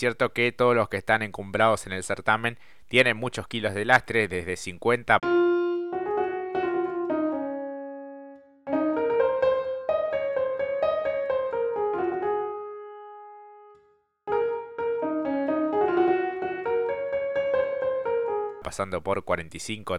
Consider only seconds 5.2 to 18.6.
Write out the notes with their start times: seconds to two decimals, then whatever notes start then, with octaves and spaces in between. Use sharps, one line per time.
5.23 F4
5.93 F#4
6.06 G#4
6.17 F#4
6.55 F#4
6.63 F4
6.74 F#4
6.85 F4
7.10 D#4
7.32 C#4
8.67 C#4
8.73 D#4
8.97 A#4
9.10 A#4
9.20 C5
9.42 C5
9.89 D#5
10.13 C#5
10.36 C5
10.59 C#5
10.83 D#5
11.05 C#5
11.30 C5
11.53 A#4
11.76 G#4
11.93 F4
11.98 F#4
12.12 F#4
12.22 G#4
14.27 G#4
14.32 A#4
14.78 A#4
15.02 D#4
15.25 C#4
15.48 D#4
15.73 G#4
15.81 F#4
15.88 F4
15.97 F#4
16.08 F#4
16.42 F#4
16.65 A#4
16.89 C#5
17.13 C#5
17.36 C#5
17.54 C5
17.59 C#5
17.82 C5
18.05 A#4
18.28 G#4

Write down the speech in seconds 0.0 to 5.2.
cierto que todos los que están encumbrados en el certamen tienen muchos kilos de lastre, desde 50